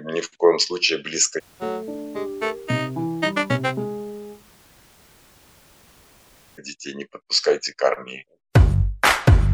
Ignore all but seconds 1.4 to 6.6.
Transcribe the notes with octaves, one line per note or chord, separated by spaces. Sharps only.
F#3 A3
D4
G#3 G4
A3 A#4
C3 D#4
E3
G3 D#4
D4
C3 C#4
C4
G#3